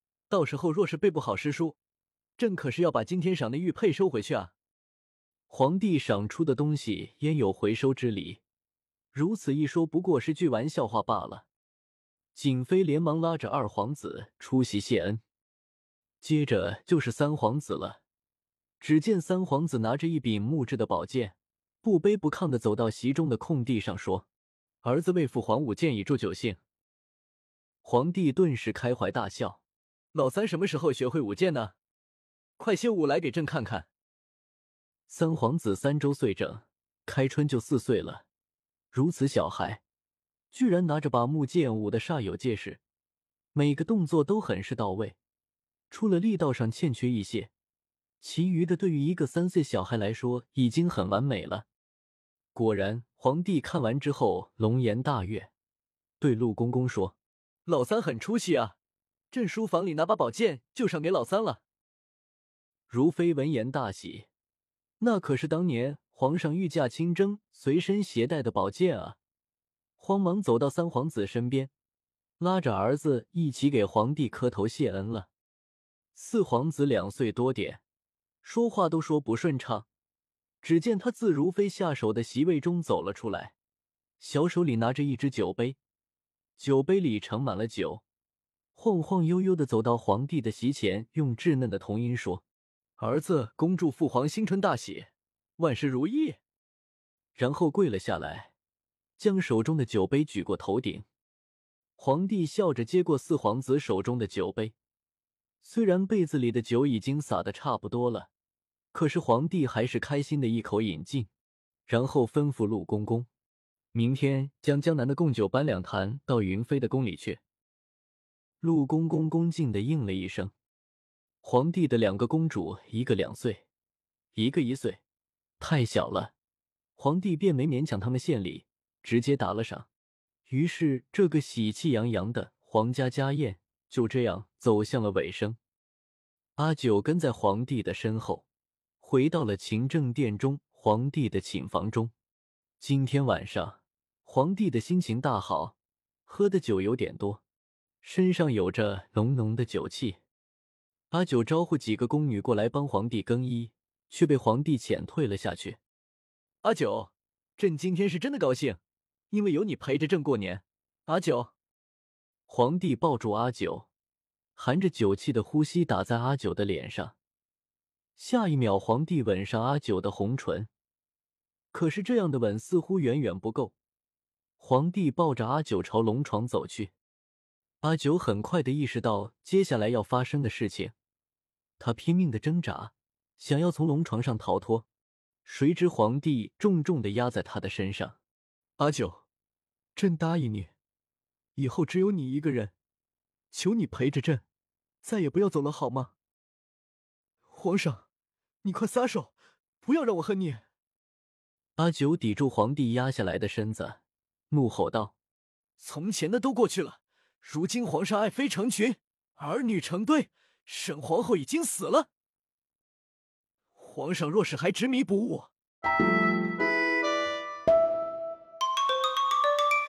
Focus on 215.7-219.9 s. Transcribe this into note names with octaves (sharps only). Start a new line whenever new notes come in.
E5 G5 A#5
F3 G3 A3
E4 G#4 B4
D5
E5
C6
C#6
C5
D#6
C#6
D6
D5
D6
D7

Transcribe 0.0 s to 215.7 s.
到时候若是背不好诗书，朕可是要把今天赏的玉佩收回去啊！皇帝赏出的东西焉有回收之理？如此一说，不过是句玩笑话罢了。景妃连忙拉着二皇子出席谢恩，接着就是三皇子了。只见三皇子拿着一柄木质的宝剑，不卑不亢的走到席中的空地上，说：“儿子为父皇武剑以助酒兴。”皇帝顿时开怀大笑：“老三什么时候学会舞剑呢？快些舞来给朕看看。”三皇子三周岁整，开春就四岁了，如此小孩，居然拿着把木剑舞的煞有介事，每个动作都很是到位，除了力道上欠缺一些，其余的对于一个三岁小孩来说已经很完美了。果然，皇帝看完之后龙颜大悦，对陆公公说。老三很出息啊！朕书房里拿把宝剑就赏给老三了。如妃闻言大喜，那可是当年皇上御驾亲征随身携带的宝剑啊！慌忙走到三皇子身边，拉着儿子一起给皇帝磕头谢恩了。四皇子两岁多点，说话都说不顺畅。只见他自如妃下手的席位中走了出来，小手里拿着一只酒杯。酒杯里盛满了酒，晃晃悠悠的走到皇帝的席前，用稚嫩的童音说：“儿子恭祝父皇新春大喜，万事如意。”然后跪了下来，将手中的酒杯举过头顶。皇帝笑着接过四皇子手中的酒杯，虽然杯子里的酒已经洒的差不多了，可是皇帝还是开心的一口饮尽，然后吩咐陆公公。明天将江南的贡酒搬两坛到云飞的宫里去。陆公公恭敬的应了一声。皇帝的两个公主，一个两岁，一个一岁，太小了，皇帝便没勉强他们献礼，直接打了赏。于是，这个喜气洋洋的皇家家宴就这样走向了尾声。阿九跟在皇帝的身后，回到了勤政殿中皇帝的寝房中。今天晚上。皇帝的心情大好，喝的酒有点多，身上有着浓浓的酒气。阿九招呼几个宫女过来帮皇帝更衣，却被皇帝遣退了下去。阿九，朕今天是真的高兴，因为有你陪着朕过年。阿九，皇帝抱住阿九，含着酒气的呼吸打在阿九的脸上。下一秒，皇帝吻上阿九的红唇，可是这样的吻似乎远远不够。皇帝抱着阿九朝龙床走去，阿九很快的意识到接下来要发生的事情，他拼命的挣扎，想要从龙床上逃脱，谁知皇帝重重的压在他的身上。阿九，朕答应你，以后只有你一个人，求你陪着朕，再也不要走了，好吗？皇上，你快撒手，不要让我恨你！阿九抵住皇帝压下来的身子，怒吼道：“从前的都过去了，如今皇上爱妃成群，儿女成堆。”沈皇后已经死了，皇上若是还执迷不悟，